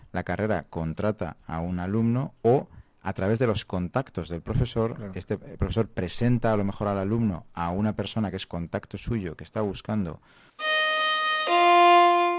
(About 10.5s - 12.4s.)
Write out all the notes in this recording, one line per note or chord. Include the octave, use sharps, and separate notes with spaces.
D#5
F4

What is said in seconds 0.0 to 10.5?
la carrera contrata a un alumno o a través de los contactos del profesor, este profesor presenta a lo mejor al alumno a una persona que es contacto suyo, que está buscando